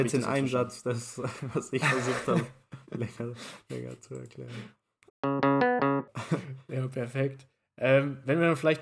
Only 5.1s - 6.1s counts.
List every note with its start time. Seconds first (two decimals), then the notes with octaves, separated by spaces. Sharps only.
5.23 C#3
5.43 C#3
5.61 B3
5.82 C#3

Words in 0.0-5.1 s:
jetzt in einem Satz, das, was ich versucht habe, länger, länger zu erklären.